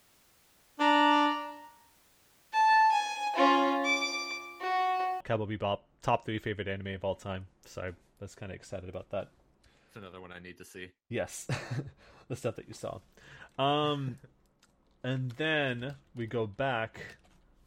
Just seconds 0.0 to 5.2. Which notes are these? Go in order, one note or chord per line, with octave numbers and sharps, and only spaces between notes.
D4 A#5
A5
G#5
C#4 F4
D6
F#4